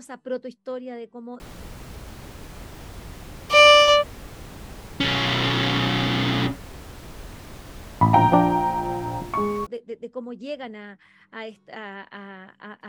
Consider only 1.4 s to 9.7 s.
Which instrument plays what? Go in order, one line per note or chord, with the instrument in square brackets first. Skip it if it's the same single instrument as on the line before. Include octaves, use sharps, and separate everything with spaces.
[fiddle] D5
[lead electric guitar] B1 C#4
[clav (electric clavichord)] A1 [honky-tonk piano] B5
[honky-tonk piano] A#1 G5 A#5
[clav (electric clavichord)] F3 D4
[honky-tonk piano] G#3 C#6